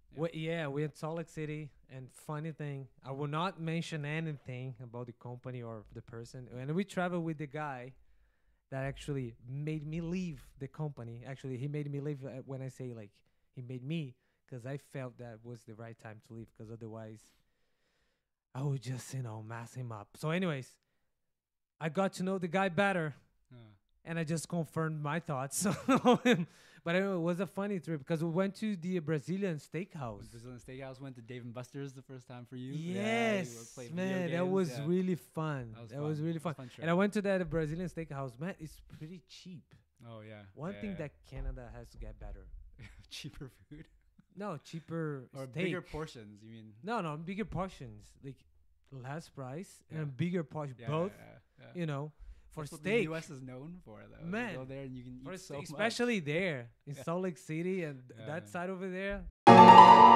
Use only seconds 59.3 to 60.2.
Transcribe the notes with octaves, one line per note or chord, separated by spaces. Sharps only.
A#2 F#3 A#3 G#5
A5
A#5
B5
A#5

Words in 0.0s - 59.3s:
Yeah. We, yeah, we had Salt Lake City, and funny thing, I will not mention anything about the company or the person. And we traveled with the guy that actually made me leave the company. Actually, he made me leave uh, when I say like he made me, because I felt that was the right time to leave. Because otherwise, I would just you know mess him up. So, anyways, I got to know the guy better Yeah. And I just confirmed my thoughts. but it was a funny trip because we went to the Brazilian steakhouse. Brazilian Steakhouse went to Dave and Buster's the first time for you. Yeah, you Yes, video man, that was yeah. really fun. That was That was really It was fun. And I went to that Brazilian steakhouse. Man, it's pretty cheap. Oh yeah. One yeah, thing yeah. that Canada has to get better. cheaper food No, cheaper or steak. bigger portions. You mean? no, no, bigger portions. Like less price Yeah. and bigger portion. Yeah, Both, Yeah, yeah. you know, for That's what steak. the U.S. is known for, though. Man, you go there and you can eat so much. especially there in Yeah. Salt Lake City and Yeah, that side over there.